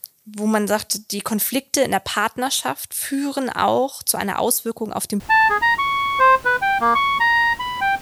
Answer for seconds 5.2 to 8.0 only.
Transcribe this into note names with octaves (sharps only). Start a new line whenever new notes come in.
A5
G#4
A#5
C#6
C5
B4
G5
A#3
C#6
A#5
B5
G5